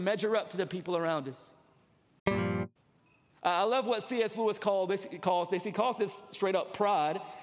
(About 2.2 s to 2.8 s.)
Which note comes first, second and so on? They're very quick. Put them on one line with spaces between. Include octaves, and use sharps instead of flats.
G3 A#2 G2 F3